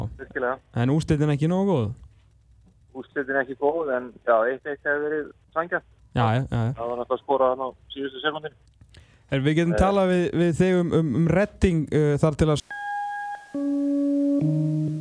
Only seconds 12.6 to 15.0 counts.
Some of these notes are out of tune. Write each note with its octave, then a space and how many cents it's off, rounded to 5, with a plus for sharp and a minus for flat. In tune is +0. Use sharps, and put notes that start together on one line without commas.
G#5 -25
C#4 +35
D#3 -15